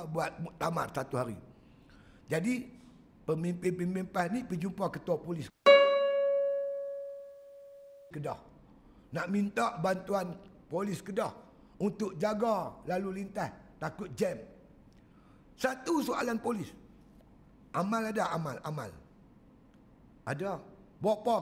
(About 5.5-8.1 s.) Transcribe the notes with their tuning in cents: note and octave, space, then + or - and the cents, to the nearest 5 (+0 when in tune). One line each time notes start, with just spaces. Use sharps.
C#5 +15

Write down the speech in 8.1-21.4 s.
Kedah. Nak minta bantuan polis Kedah untuk jaga lalu lintas takut jam. Satu soalan polis. Amal ada amal, amal. Ada berapa